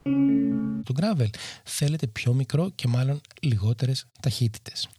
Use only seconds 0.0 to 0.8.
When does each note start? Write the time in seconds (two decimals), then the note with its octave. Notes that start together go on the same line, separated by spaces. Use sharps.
0.06 C#3 C#4
0.28 A3
0.51 C#3